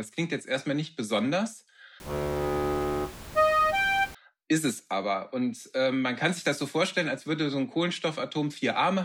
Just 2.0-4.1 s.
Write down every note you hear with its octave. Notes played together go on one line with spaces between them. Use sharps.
D2
D#5
G5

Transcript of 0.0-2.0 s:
Das klingt jetzt erstmal nicht besonders,